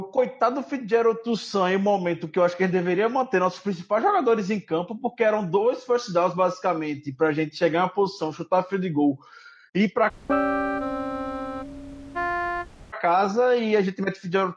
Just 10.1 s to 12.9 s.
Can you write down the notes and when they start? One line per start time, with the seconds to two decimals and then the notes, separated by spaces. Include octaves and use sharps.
10.30 C#4 G4 D5 E6
10.80 C4
12.15 F4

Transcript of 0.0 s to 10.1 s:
coitado Fitzgerald Toussaint em um momento que eu acho que a gente deveria manter nossos principais jogadores em campo, porque eram dois first downs basicamente, pra gente chegar na posição, chutar fio de gol ir para